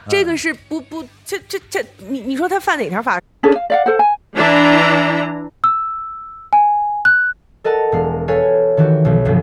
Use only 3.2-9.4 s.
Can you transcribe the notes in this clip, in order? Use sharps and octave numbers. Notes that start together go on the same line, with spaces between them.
C#4 D4 G#4 A4
F5
D5 F5 F#5
A4 C5 F#5
G#5
E3 D4 E4 A#5
E6
G#5
F#6
A4 A#4 D#5 F#5 A5
E1 G#3 F5
A4 B4 C#5 F5 G#5
D#3 E3 F#4 G4
B1 B2 F3
G1 C2 F3 F#3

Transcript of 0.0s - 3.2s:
这个是不不，这这这，你你说他犯哪条法？